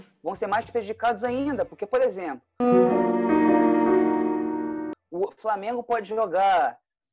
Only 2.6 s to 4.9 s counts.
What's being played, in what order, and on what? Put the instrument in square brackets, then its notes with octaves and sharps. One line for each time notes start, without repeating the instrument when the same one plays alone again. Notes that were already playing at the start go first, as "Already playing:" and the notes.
Already playing: [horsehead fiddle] B3
[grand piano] F#3
[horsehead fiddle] A#3 [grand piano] D4 F4
[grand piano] D#4 F#4
D4 F4
D#4 F#4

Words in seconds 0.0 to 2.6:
vão ser mais prejudicados ainda. Porque, por exemplo,